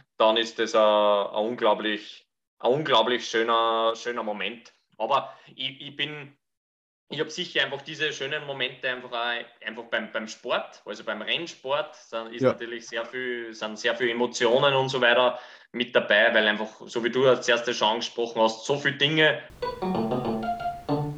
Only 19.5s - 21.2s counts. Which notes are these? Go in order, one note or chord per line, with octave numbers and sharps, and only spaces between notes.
B4
F#3
A2
B2
A2
F5
F5
D3